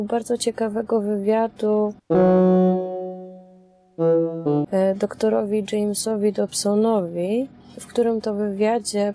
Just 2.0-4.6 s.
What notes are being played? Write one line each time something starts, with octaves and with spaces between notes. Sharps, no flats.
E3
F#3
E3
D3